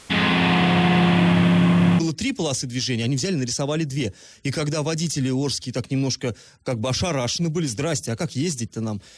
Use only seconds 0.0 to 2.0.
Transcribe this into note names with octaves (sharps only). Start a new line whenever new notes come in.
F2 G#2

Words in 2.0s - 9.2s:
было три полосы движения, они взяли, нарисовали две. И когда водители Орские так немножко как бы ошарашены были, здрасте, а как ездить-то нам?